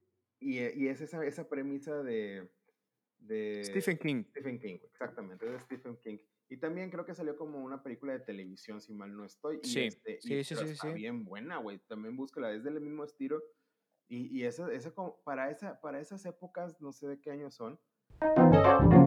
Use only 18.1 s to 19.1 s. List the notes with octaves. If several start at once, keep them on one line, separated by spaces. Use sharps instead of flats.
D#4
E3 B3 C4 D#4 F4
G1 C#4 A4 D#5
C#4 F4 F#4 A4 C5 D5
G1 C2 A2 D3 E3 G3
C#3 F3 F#3 A#3 F4 F#4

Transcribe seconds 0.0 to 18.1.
y, y es esa, esa premisa de, de. Stephen King. Stephen King, exactamente, es de Stephen King. Y también creo que salió como una película de televisión, si mal no estoy. Y Sí, este, y- sí, sí, sí, está sí. bien buena, güey. También búscala, es del mismo estilo. Y, y eso como, para, esa, para esas épocas, no sé de qué años son,